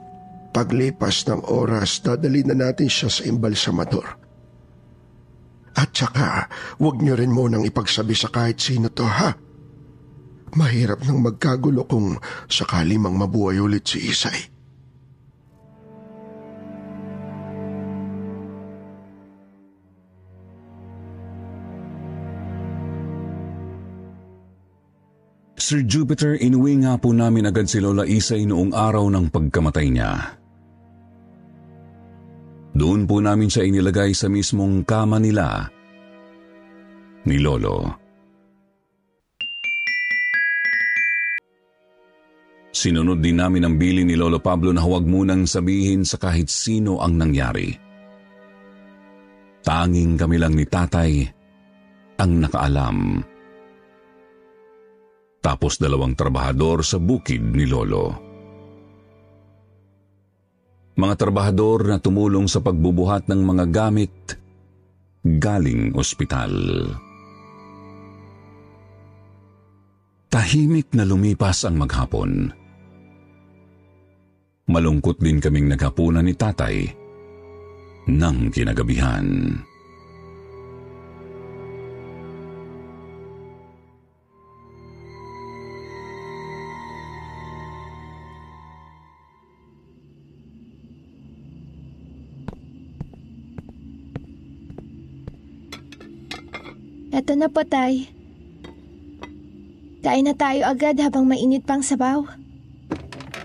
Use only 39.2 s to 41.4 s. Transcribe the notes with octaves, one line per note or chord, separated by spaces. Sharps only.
F7
D7
B6
B6
G#6
B6
A#6
B6
D7